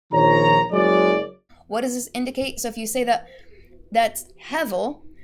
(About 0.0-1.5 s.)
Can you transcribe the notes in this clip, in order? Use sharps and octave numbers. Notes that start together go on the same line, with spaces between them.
A#1 D#3 F3 C#5 A#5
F#1 F#3 G#3 C#5 D5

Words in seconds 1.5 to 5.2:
What does this indicate? So if you say that that's hevel,